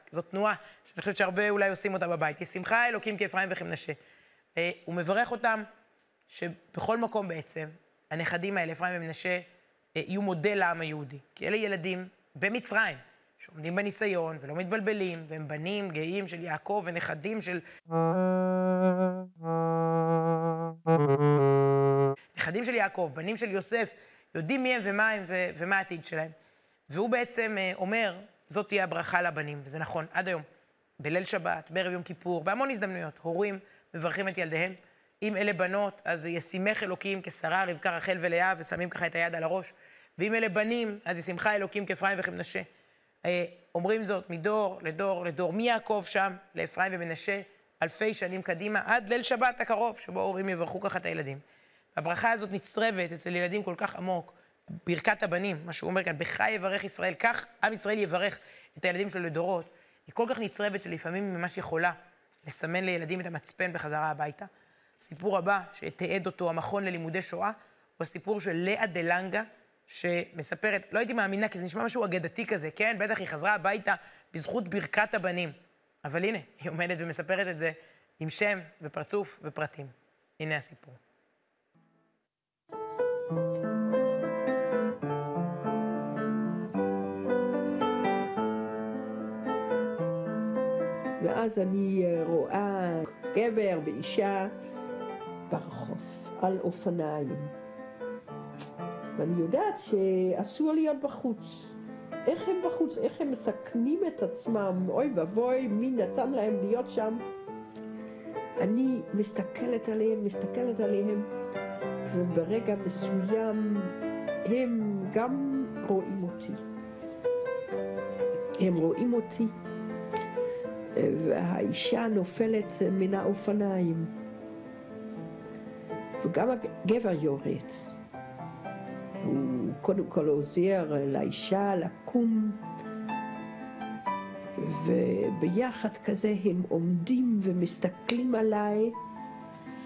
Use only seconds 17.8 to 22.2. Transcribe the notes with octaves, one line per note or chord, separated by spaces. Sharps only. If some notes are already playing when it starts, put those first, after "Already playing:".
E3
F#3
E3
E3
D3
C#3
D3
C#3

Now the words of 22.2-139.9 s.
נכדים של יעקב, בנים של יוסף, יודעים מי הם ומה הם ומה העתיד שלהם. והוא בעצם אה, אומר, זאת תהיה הברכה לבנים, וזה נכון, עד היום. בליל שבת, בערב יום כיפור, בהמון הזדמנויות, הורים מברכים את ילדיהם. אם אלה בנות, אז ישימך אלוקים כשרה, רבקה, רחל ולאה, ושמים ככה את היד על הראש. ואם אלה בנים, אז ישמחה אלוקים כאפרים וכמנשה. אה, אומרים זאת מדור לדור לדור, מיעקב שם לאפרים ומנשה, אלפי שנים קדימה, עד ליל שבת הקרוב, שבו ההורים יברכו ככה את הילדים. הברכה הזאת נצרבת אצל ילדים כל כך עמוק, ברכת הבנים, מה שהוא אומר כאן, בך יברך ישראל, כך עם ישראל יברך את הילדים שלו לדורות. היא כל כך נצרבת שלפעמים היא ממש יכולה לסמן לילדים את המצפן בחזרה הביתה. הסיפור הבא, שתיעד אותו המכון ללימודי שואה, הוא הסיפור של לאה דלנגה, שמספרת, לא הייתי מאמינה, כי זה נשמע משהו אגדתי כזה, כן? בטח היא חזרה הביתה בזכות ברכת הבנים. אבל הנה, היא עומדת ומספרת את זה עם שם ופרצוף ופרטים. הנה הסיפור. ואז אני אה, רואה גבר ואישה ברחוב, על אופניים. ואני יודעת שאסור להיות בחוץ. איך הם בחוץ? איך הם מסכנים את עצמם? אוי ואבוי, מי נתן להם להיות שם? אני מסתכלת עליהם, מסתכלת עליהם, וברגע מסוים הם גם רואים אותי. הם רואים אותי, והאישה נופלת מן האופניים, וגם הגבר יורד. הוא קודם כל עוזר לאישה לקום, וביחד כזה הם עומדים ומסתכלים עליי,